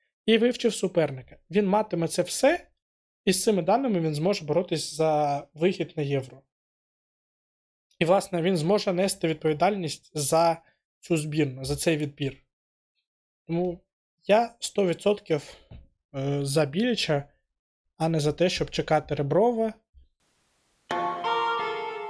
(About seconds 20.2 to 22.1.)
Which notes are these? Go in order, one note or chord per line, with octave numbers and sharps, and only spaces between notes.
F3 A5 C#6 F#6
A#4 C6 D6
G#4 A4 F5